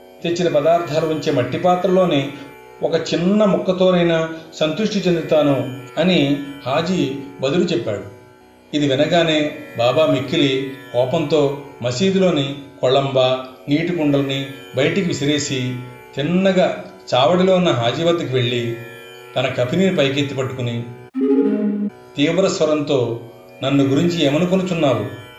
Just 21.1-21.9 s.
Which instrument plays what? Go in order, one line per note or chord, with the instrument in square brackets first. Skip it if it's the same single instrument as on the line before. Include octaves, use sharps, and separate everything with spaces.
[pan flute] C4
G#4
C#4
A#4
G#3